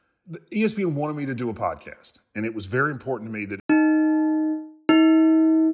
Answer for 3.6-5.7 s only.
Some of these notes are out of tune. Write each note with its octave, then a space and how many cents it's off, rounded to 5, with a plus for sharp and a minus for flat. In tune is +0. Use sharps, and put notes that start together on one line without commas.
D#4 +0
D#4 +45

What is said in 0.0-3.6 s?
ESPN wanted me to do a podcast, and it was very important to me that